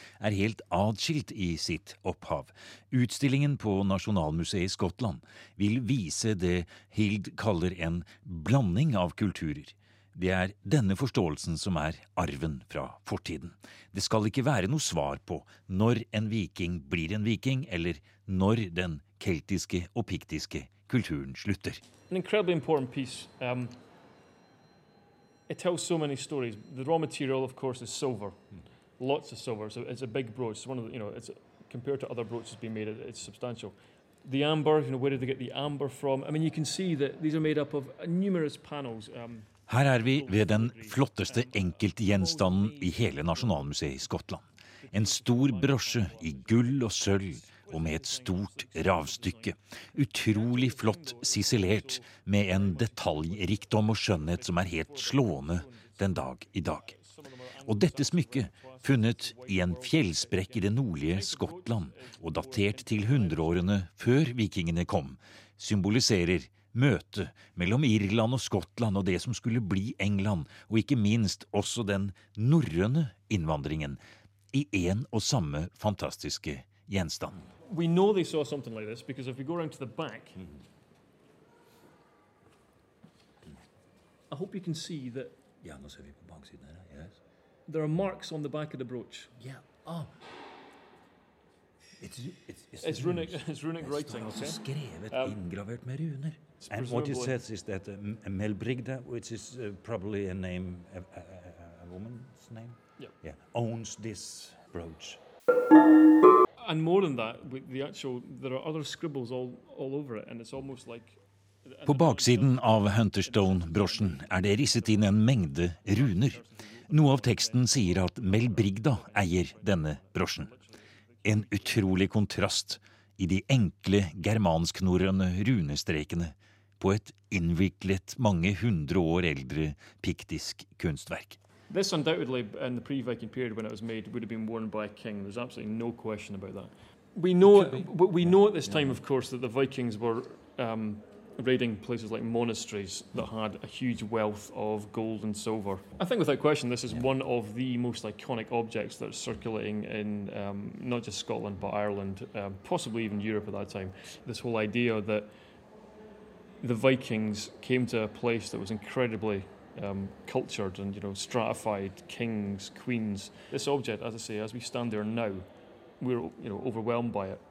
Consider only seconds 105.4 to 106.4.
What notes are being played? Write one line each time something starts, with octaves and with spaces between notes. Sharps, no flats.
B4
D#4 E5
F#4 G#4 A4